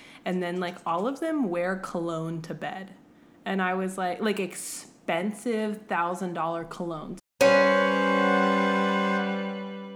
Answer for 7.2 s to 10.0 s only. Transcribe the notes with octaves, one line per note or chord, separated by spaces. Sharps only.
G3 C#4 B4 C5 F#5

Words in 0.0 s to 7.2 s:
and then like all of them wear cologne to bed, and I was like like expensive thousand dollar colognes.